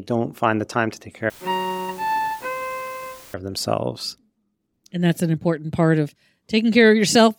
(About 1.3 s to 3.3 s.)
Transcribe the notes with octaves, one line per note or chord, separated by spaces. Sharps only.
F#3 A#5
A5
C5